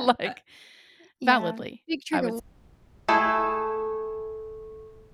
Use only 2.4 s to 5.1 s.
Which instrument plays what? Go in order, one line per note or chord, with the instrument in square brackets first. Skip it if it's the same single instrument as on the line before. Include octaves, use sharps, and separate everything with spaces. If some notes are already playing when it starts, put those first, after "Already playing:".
[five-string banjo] A3 E4 G#4 A4